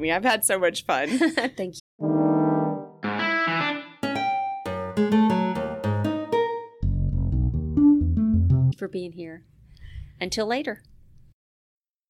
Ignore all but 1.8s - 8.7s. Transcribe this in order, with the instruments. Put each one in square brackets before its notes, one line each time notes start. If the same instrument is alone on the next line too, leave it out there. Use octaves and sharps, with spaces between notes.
[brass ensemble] D#3 G3 A3 B3 D4 D#4
[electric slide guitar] G#2
E4
E3
D4
[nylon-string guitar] C#4
G5
F#2
G#3
A3
F#3
D#2
G#2
D#4
A#4
[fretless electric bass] F#1
F1
B1
D#2
D4
E2
A3
F2
C3